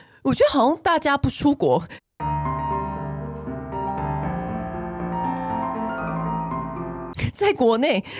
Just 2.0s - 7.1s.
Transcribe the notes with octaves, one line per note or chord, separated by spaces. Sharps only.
D2 A#5
C3 C6
A#5
G3 C6
D2
A#3
C3
G3 A#5
G5
D2 A5
A#1
A2
F3
A#1
A#5
C4 A5
A5
A2 A#5
C6
A3 A#5
F6
A1 D#6
D6
C6
A3 A#5
C3 C6
F3 D6